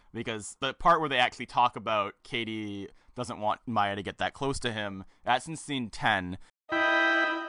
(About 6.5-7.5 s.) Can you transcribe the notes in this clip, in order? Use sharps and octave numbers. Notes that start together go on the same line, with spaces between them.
E4 D#5 G5 B5